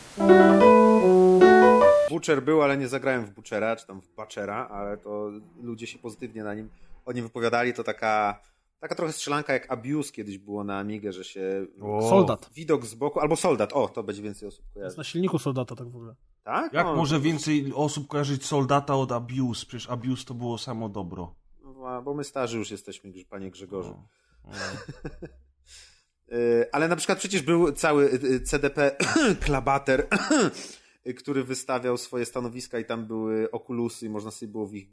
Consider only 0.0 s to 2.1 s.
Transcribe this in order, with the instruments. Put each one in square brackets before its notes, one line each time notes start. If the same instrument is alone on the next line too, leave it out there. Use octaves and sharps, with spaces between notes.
[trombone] G3 [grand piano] E4
[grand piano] F#4
E4
D5
[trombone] A3 [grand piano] B4
[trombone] F#3
[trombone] A3 [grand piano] F#4
[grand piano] B4
D5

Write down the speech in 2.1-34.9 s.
Butcher był, ale nie zagrałem w Butchera, czy tam w Butchera, ale to ludzie się pozytywnie na nim, o nim wypowiadali. To taka, taka trochę strzelanka jak Abuse kiedyś było na Amigę, że się O. Soldat. widok z boku, albo Soldat, o, to będzie więcej osób To jest kojarzy. na silniku soldata tak w ogóle. Tak? Jak O, może więcej osób kojarzyć Soldata od Abuse? Przecież Abuse to było samo dobro. no, Bo my starzy już jesteśmy, panie Grzegorzu. O. Y, Ale na przykład przecież był cały y, CDP Klabater, y, który wystawiał swoje stanowiska i tam były Oculusy i można sobie było w ich